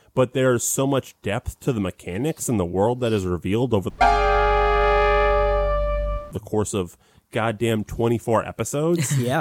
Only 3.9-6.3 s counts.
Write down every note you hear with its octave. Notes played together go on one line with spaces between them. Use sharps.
G1 G#4 D5 F5 G5 G#5